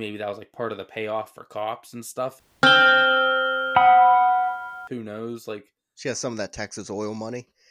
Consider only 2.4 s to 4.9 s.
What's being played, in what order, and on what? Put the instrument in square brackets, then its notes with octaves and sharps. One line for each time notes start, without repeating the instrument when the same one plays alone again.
[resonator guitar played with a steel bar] C4 [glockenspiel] F6 G7
[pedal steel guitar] F#5 B5 D#6